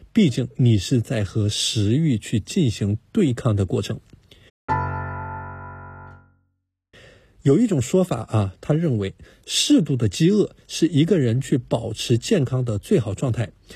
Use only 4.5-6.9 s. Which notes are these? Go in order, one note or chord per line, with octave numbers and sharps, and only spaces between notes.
F#1 A5 B5